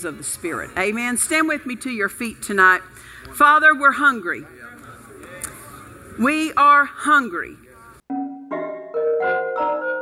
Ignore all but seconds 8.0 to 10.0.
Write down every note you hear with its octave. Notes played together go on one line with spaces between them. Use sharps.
C#4
D4 F#4 G4 D#5 E5
A#4 D#5
F#4 C5 F#5
D#4 D5 A#5 E6
C5